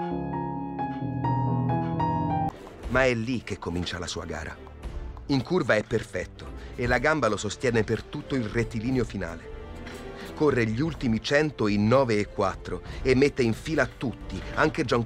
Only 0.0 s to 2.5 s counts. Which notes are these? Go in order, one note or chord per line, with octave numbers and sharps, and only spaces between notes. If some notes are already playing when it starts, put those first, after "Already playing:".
Already playing: F3 G#5
C#2
C#2 A#5
C#3
C3 G#5
E1
E1 A#5
E2
E3 G#5
G1
A#5
G1
G5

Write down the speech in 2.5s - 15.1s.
Ma è lì che comincia la sua gara. In curva è perfetto e la gamba lo sostiene per tutto il rettilineo finale. Corre gli ultimi 100 in 9 e 4 e mette in fila tutti, anche John